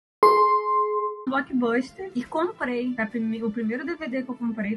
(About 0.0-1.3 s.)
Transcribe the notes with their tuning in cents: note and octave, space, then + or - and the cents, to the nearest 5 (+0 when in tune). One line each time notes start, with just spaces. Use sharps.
G#4 +30 C6 +0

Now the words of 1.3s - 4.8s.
Blockbuster e comprei. O primeiro DVD que eu comprei